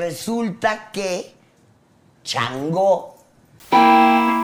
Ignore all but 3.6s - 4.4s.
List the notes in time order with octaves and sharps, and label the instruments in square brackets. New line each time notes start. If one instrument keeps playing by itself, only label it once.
[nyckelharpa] A#3 E4 [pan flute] G5 [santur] B5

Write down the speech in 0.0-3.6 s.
resulta que Changó